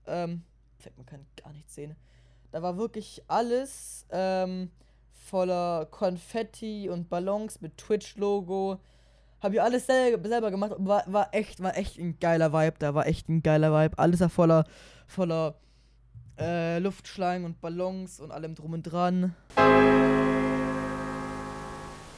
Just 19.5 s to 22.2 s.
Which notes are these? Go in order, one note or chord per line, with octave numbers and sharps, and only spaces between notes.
G#1 C4 G#4 C5 E5 G#5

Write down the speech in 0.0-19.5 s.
Ähm, man kann gar nichts sehen. Da war wirklich alles ähm, voller Konfetti und Ballons mit Twitch-Logo. Hab ich alles selber, selber gemacht. War, war echt, war echt ein geiler Vibe. Da war echt ein geiler Vibe. Alles war voller, voller äh, Luftschlangen und Ballons und allem drum und dran.